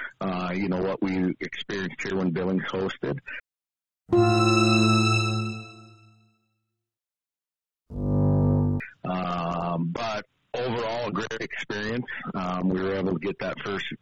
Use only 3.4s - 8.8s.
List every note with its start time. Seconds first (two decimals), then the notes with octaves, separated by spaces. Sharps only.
4.13 A2 F4 E6
7.93 G1